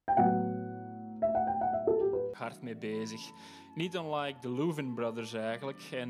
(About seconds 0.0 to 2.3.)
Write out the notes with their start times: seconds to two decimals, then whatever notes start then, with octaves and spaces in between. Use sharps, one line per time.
0.08 G5
0.17 A2 F#3 B3 F#5
1.22 E5
1.35 F#5
1.47 G5
1.61 F#5
1.73 E5
1.87 A4
2.00 G4
2.13 B4